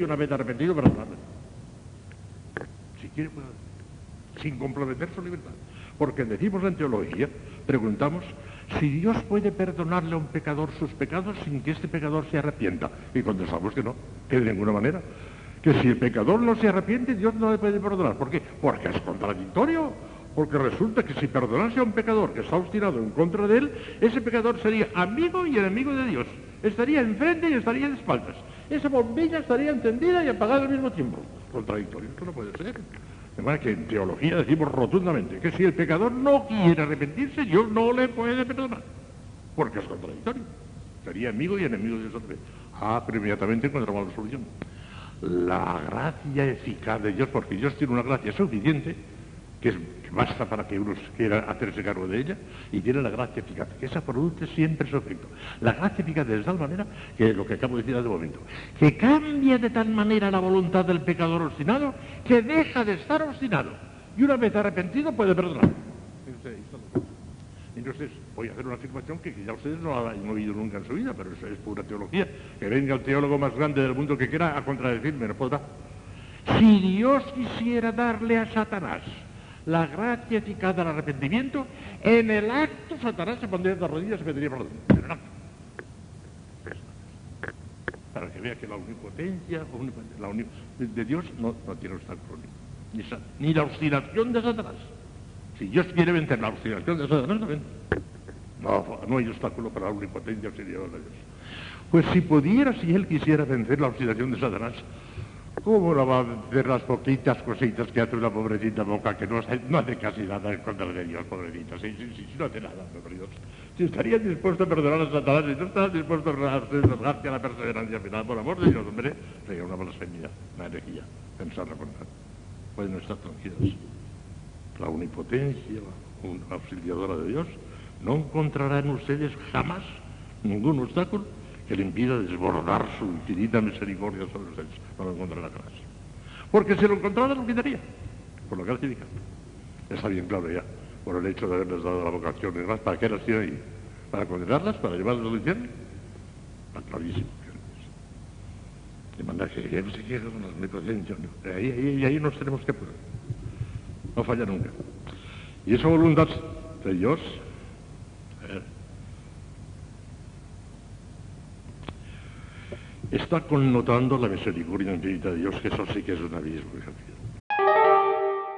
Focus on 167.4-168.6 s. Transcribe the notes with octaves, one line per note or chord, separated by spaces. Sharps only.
G#5
G4
D#5
A4
G4